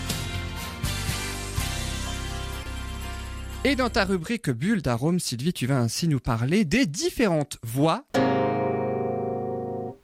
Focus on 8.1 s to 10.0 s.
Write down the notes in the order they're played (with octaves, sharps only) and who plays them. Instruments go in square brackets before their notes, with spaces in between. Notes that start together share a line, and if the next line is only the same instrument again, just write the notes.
[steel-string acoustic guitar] D#2 G#2 C3 F#3 A#3